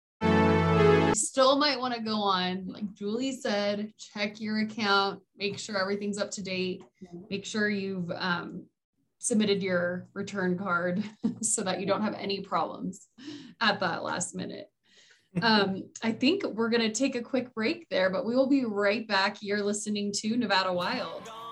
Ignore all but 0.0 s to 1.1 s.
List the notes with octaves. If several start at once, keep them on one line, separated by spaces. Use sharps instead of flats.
F#2 E3 A3 A4
G#4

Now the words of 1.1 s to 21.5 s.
still might want to go on, like Julie said, check your account, make sure everything's up to date, make sure you've um, submitted your return card so that you don't have any problems at that last minute. Um, I think we're going to take a quick break there, but we will be right back. You're listening to Nevada Wild.